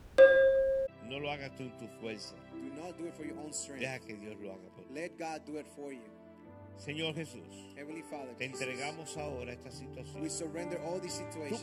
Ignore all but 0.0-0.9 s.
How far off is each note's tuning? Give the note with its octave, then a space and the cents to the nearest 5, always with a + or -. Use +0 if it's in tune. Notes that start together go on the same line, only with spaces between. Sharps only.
C5 +40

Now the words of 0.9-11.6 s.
No lo hagas tú en tu fuerza. Do not do it for your own strength. Deja que Dios lo haga por ti. Let God do it for you. Señor Jesús, Heavenly Father, te entregamos ahora esta we situación. surrender all these Tú situations.